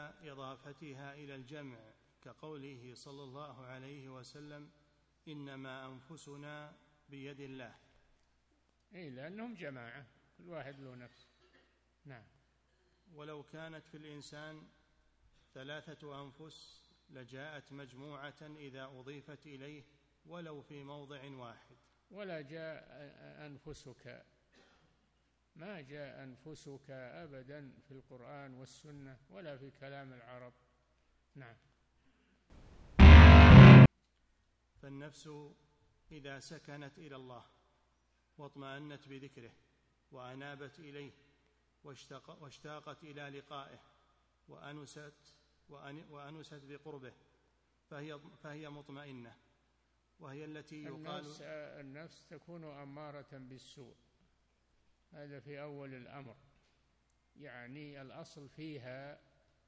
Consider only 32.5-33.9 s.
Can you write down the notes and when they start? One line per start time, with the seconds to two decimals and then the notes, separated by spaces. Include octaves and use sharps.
33.00 D#2 D3 G3
33.49 G#2 C3 F3 F#3